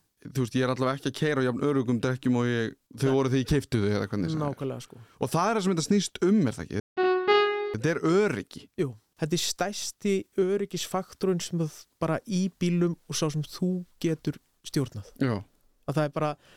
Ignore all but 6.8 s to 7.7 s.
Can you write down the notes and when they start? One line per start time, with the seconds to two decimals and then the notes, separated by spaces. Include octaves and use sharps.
6.98 F#4
7.28 G#4